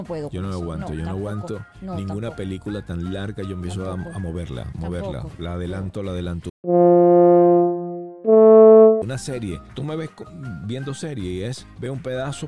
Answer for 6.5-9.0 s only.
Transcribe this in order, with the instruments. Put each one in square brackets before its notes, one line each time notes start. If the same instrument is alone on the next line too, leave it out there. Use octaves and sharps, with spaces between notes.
[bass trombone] F3
A3